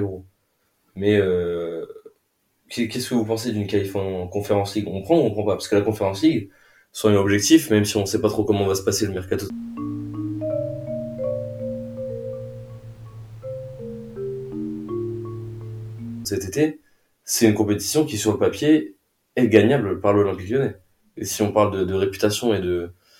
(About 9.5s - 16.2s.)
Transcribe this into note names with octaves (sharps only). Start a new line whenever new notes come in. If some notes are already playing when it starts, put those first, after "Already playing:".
Already playing: A#3
A2 D4
A2 D#4
D#5
C3 D5
A#3 D#5
C5
A2 D5
A#3 C5
A#2 C5
A#4
C5
A#2
A2
A2
C3 C5
A3 A#4
C3 G4
A3 D#4
A2 F4
A2
A2
A#3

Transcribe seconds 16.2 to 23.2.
cet été, c'est une compétition qui, sur le papier, est gagnable par l'Olympique lyonnais. Et si on parle de, réputation et de,